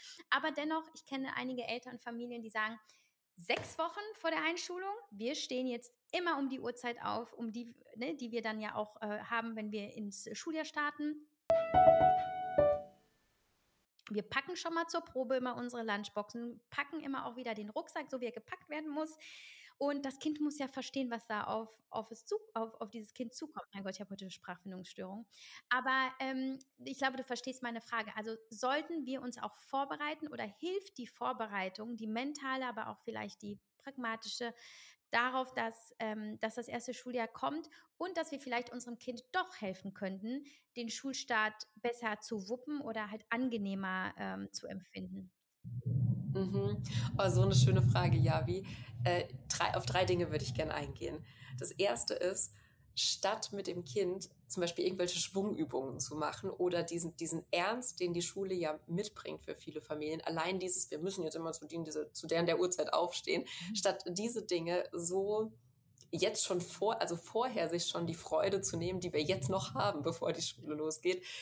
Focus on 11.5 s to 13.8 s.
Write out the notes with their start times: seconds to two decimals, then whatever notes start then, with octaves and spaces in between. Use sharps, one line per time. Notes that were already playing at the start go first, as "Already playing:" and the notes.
Already playing: E5
11.74 F#5
11.87 E5
12.00 F#5
12.58 D5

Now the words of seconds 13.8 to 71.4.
wir packen schon mal zur Probe immer unsere Lunchboxen, packen immer auch wieder den Rucksack, so wie er gepackt werden muss. Und das Kind muss ja verstehen, was da auf, auf, es zu, auf, auf dieses Kind zukommt. Mein Gott, ich habe heute eine Sprachfindungsstörung. Aber ähm, ich glaube, du verstehst meine Frage. Also sollten wir uns auch vorbereiten oder hilft die Vorbereitung, die mentale, aber auch vielleicht die pragmatische, darauf, dass, ähm, dass das erste Schuljahr kommt und dass wir vielleicht unserem Kind doch helfen könnten, den Schulstart besser zu wuppen oder halt angenehmer ähm, zu empfinden. Mhm. Oh, so eine schöne Frage, Javi. Äh, drei, auf drei Dinge würde ich gerne eingehen. Das erste ist, statt mit dem Kind zum Beispiel irgendwelche Schwungübungen zu machen oder diesen, diesen Ernst, den die Schule ja mitbringt für viele Familien, allein dieses, wir müssen jetzt immer zu, denen, diese, zu deren der Uhrzeit aufstehen, mhm. statt diese Dinge so jetzt schon vor, also vorher sich schon die Freude zu nehmen, die wir jetzt noch haben, bevor die Schule losgeht,